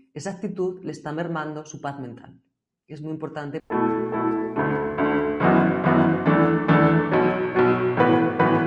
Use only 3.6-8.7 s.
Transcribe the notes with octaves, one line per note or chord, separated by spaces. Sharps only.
B2 A3 E4 A4
B2 A3 E4 A4
D2 D3 A3
D2 D3 A3
F#1 F#2 E3 B3 F#4
F#1 F#2 E3 B3 F#4
E2 E3 A3 D4 A4
E2 E3 A3 D4 A4
B1 B2 F#3
B1 B2 F#3
A2 E3 B3 F#4 B4
A2 E3 B3 F#4 B4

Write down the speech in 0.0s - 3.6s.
Esa actitud le está mermando su paz mental. Es muy importante,